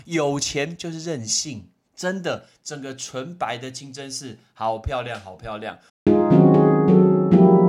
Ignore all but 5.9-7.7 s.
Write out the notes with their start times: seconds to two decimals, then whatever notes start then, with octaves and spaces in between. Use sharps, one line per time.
6.07 G#3 D#4 F4 G#4
6.30 D#3 F#3 C4 C#4 F#4
6.54 G#4
6.88 F#3 A4
7.32 F3 F#3 G#3 A#3 E4 G4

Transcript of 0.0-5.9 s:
有钱就是任性。真的，整个纯白的清真寺好漂亮，好漂亮。